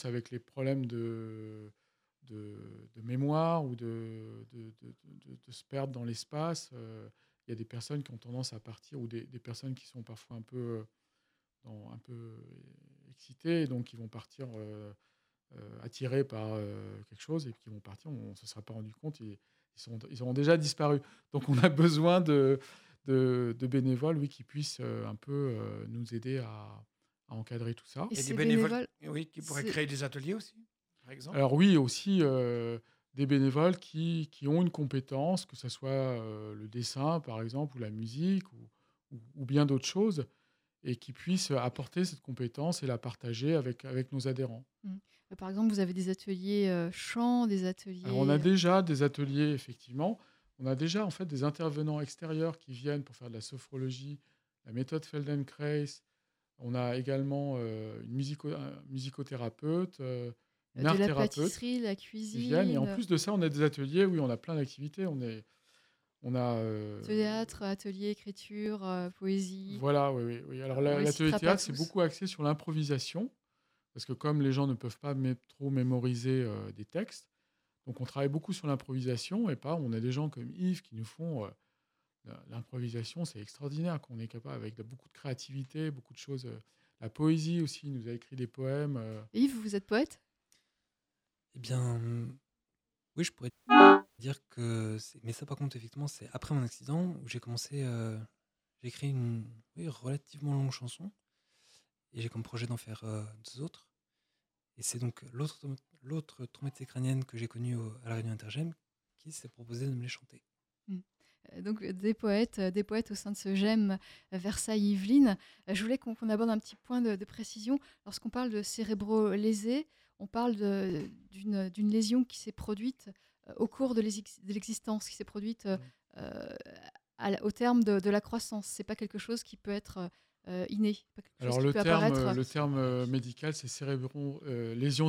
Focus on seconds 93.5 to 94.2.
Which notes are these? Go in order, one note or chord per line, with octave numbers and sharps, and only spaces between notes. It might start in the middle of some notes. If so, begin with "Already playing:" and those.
G3 B3 D4 F#4 G#4